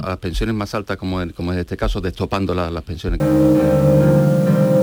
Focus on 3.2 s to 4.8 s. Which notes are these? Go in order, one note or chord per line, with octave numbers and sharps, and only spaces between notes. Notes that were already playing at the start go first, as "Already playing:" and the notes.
Already playing: D#2 D3 G#3 C4 D#4
D#2 D3 G3 C4
C3 F3 A#3 F4
C3 D#3 G3 C4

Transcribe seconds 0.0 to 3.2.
a las pensiones más altas, como en, como en este caso, destopando la- las pensiones